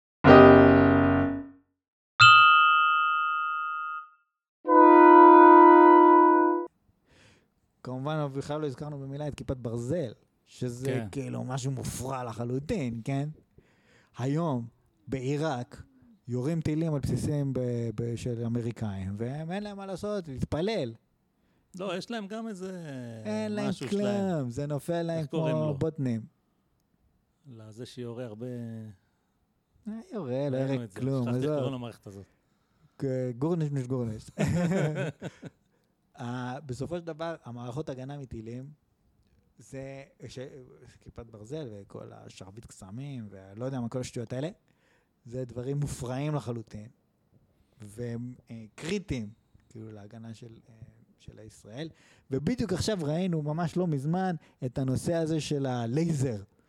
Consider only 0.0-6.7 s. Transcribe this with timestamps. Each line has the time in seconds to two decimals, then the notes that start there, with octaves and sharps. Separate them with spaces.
0.24 F#1 B3 G4 D#5
2.20 D#6 F6 E7 F#7 G7
4.67 D#4 F4 B4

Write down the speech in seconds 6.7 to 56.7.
כמובן, בכלל לא הזכרנו במילה את כיפת ברזל, שזה כן. כאילו משהו מופרע לחלוטין, כן? היום, בעיראק, יורים טילים על בסיסים ב- ב- של אמריקאים, והם אין להם מה לעשות, להתפלל. לא, יש להם גם איזה אין להם. כלום, זה נופל להם כמו? בוטנים. לזה שיורה הרבה... אה, יורה, לא יראה את זה. כלום, שכחתי איך קוראים עזוב. למערכת הזאת. גורניש מיש גורניש. בסופו של דבר, המערכות הגנה מטילים, זה ש- כיפת ברזל וכל השרביט קסמים ולא יודע מה, כל השטויות האלה, זה דברים מופרעים לחלוטין, והם אה, קריטיים, כאילו, להגנה של, אה, של ישראל. ובדיוק עכשיו ראינו, ממש לא מזמן, את הנושא הזה של הלייזר,